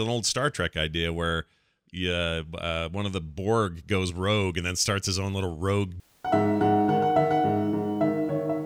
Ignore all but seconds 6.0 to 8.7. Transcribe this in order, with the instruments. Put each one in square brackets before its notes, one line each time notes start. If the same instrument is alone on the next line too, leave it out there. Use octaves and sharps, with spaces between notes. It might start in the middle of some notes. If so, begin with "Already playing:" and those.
[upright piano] F#5
G#2 E5
G#2 F#5
D#3 F#5
F#5
D#3 E5
F#5
G#2
G#2
D#3 E5
D#3 C#5
E5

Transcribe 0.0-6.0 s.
an old star trek idea where yeah, uh, one of the Borg goes rogue and then starts his own little rogue